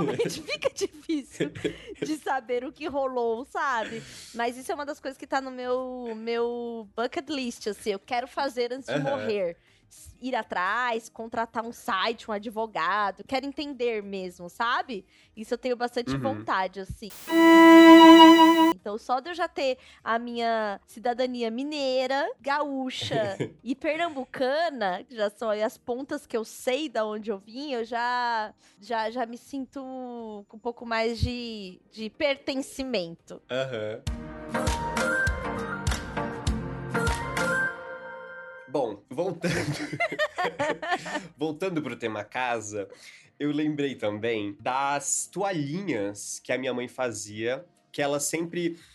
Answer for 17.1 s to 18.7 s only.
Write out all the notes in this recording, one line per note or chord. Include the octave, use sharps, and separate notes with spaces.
E4 B5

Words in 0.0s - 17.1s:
realmente fica difícil de saber o que rolou, sabe? Mas isso é uma das coisas que tá no meu, meu bucket list, assim. Eu quero fazer antes de morrer. Ir atrás, contratar um site, um advogado. Quero entender mesmo, sabe? Isso eu tenho bastante Uhum. vontade, assim.